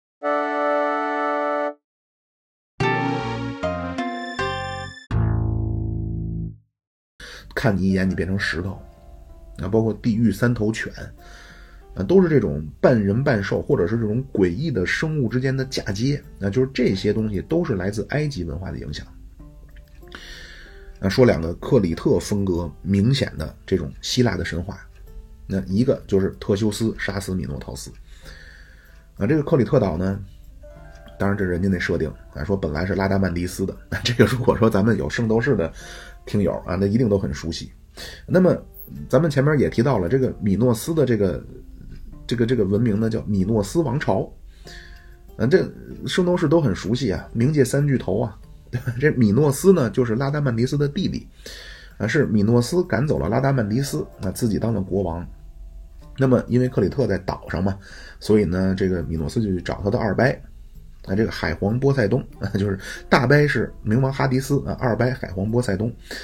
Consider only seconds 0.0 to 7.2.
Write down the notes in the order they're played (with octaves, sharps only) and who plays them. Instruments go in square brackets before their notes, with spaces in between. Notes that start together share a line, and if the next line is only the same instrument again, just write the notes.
[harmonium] D4 A4 D5 E5 F#5
[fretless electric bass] B2 D#3 F3 [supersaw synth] C#4 A#4 [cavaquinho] G4 A4
[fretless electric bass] A#1 A#2
[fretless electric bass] F2 [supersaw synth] C4 [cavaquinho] D#5 F5 C6
[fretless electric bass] B3 [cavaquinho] F4 [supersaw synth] A6
[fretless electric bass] F#1 [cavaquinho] G4 C5
[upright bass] A1 E2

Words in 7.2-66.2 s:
看你一眼，你变成石头，啊，包括地狱三头犬，啊，都是这种半人半兽，或者是这种诡异的生物之间的嫁接，那就是这些东西都是来自埃及文化的影响。那说两个克里特风格明显的这种希腊的神话，那一个就是特修斯杀死米诺陶斯，啊，这个克里特岛呢，当然这是人家那设定，啊，说本来是拉达曼迪斯的，这个如果说咱们有圣斗士的。听友啊，那一定都很熟悉。那么，咱们前面也提到了这个米诺斯的这个这个这个文明呢，叫米诺斯王朝。啊，这圣斗士都很熟悉啊，冥界三巨头啊。这米诺斯呢，就是拉达曼迪斯的弟弟啊，是米诺斯赶走了拉达曼迪斯，那自己当了国王。那么，因为克里特在岛上嘛，所以呢，这个米诺斯就去找他的二伯。啊，这个海皇波塞冬啊， 就是大伯是冥王哈迪斯啊，二伯海皇波塞冬。